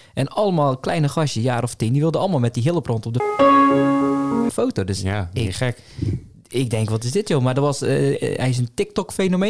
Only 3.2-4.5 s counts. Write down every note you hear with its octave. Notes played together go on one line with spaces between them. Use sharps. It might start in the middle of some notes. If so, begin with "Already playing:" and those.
Already playing: G#4
C#4 C#5
C#3
G#4
A#3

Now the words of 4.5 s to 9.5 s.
foto. Dus Ja, ik, gek. ik denk, wat is dit joh? Maar dat was, eh, hij is een TikTok-fenomeen.